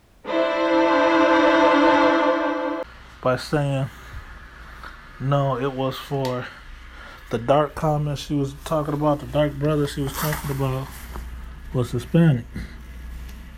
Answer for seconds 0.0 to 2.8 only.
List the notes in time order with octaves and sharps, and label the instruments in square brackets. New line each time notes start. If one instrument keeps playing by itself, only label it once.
[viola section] D4 E4 C5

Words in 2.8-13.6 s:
by saying, no, it was for the dark comments she was talking about, the dark brother she was talking about was Hispanic.